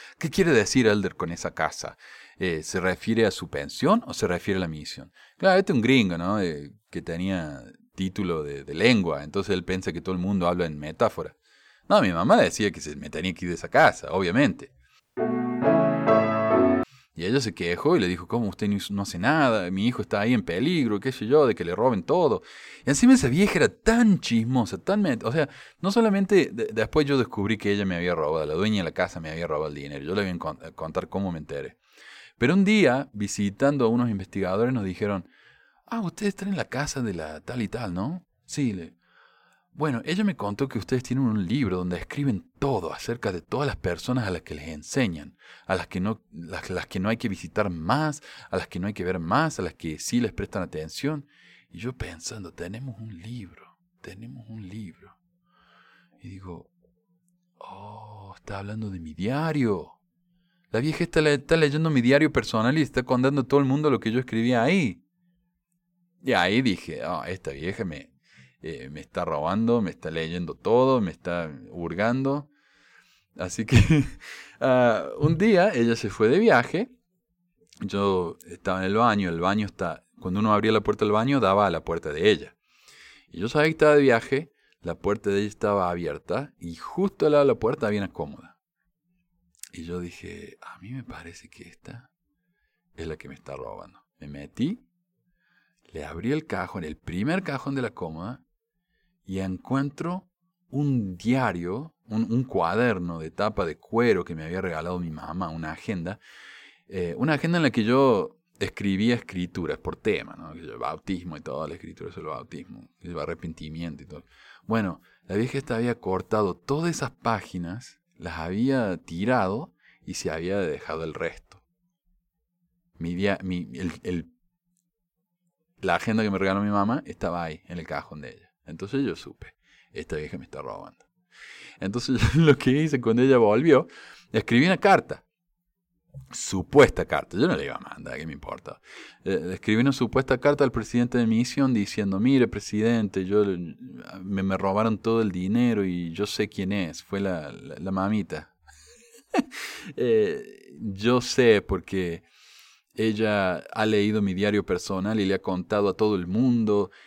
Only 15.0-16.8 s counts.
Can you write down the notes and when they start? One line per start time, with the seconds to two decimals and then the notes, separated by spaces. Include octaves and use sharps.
15.17 B2 A3 F#4
15.62 C#3 E3 A3 C#4 E4
16.07 A2 A3 E4 C#5 E5
16.50 F#2 F#3 B3 E4 A4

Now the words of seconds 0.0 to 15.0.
¿Qué quiere decir Elder con esa casa? Eh, ¿Se refiere a su pensión o se refiere a la misión? Claro, este es un gringo, ¿no? Eh, que tenía título de, lengua, entonces él piensa que todo el mundo habla en metáfora. No, mi mamá decía que se me tenía que ir de esa casa, obviamente.